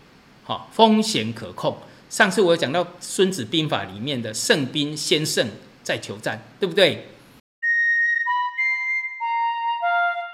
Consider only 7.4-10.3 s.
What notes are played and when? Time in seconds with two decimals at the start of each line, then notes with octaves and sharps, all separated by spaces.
7.63 A#6
8.26 B5
8.58 C7
9.20 A#5
9.81 F5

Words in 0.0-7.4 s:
好，风险可控。上次我有讲到《孙子兵法》里面的“胜兵先胜再求战”，对不对？